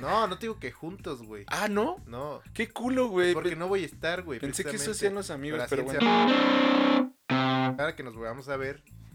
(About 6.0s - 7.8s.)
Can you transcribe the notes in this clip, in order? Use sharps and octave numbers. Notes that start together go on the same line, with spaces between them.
A#3 G#4
C4 D4
C3